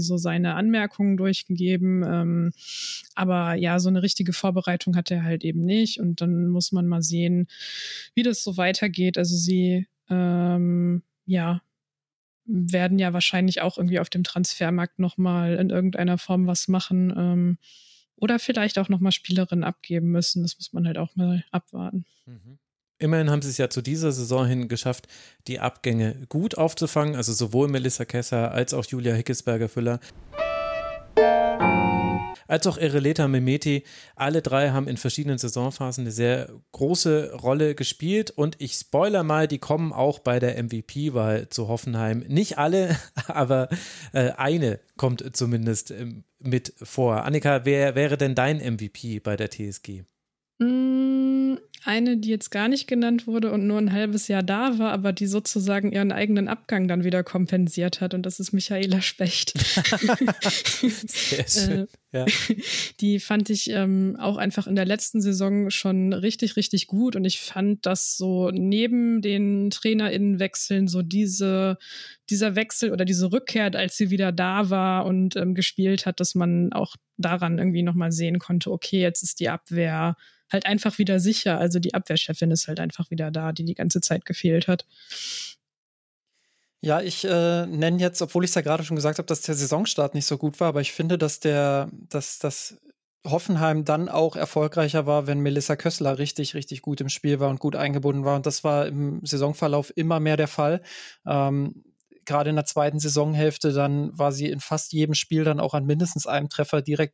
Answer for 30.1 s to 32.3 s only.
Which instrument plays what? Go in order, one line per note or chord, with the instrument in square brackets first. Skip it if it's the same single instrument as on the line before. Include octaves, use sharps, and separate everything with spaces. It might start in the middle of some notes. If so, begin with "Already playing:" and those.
[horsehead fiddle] D5 E5
[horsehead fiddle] A#3 G5 [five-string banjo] A4 [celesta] D#5 F5
[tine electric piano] F#2 A2 F3 [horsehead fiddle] F#4 A#5 [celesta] G#5 D7